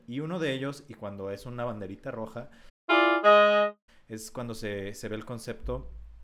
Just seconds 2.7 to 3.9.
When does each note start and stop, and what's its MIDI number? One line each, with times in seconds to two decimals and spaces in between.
2.89 3.17 64
2.89 3.17 65
2.89 3.17 68
2.89 3.17 74
3.24 3.64 56
3.24 3.64 75